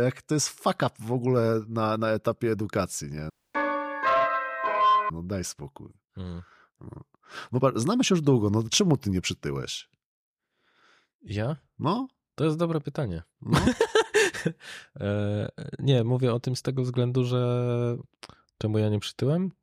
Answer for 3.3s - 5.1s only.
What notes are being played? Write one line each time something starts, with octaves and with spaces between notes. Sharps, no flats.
D4 C#5 C#6 D6
C5 D#5 E5
G#3 B4 C6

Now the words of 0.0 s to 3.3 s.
Jak to jest fuck up w ogóle na, na etapie edukacji, nie?